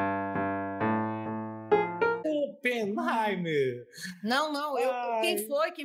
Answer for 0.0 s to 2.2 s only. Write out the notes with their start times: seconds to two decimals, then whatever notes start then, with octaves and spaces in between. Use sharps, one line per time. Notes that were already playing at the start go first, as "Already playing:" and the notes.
Already playing: G2
0.35 G2
0.80 A2
1.26 A2
1.71 F3 G#4
2.01 A#4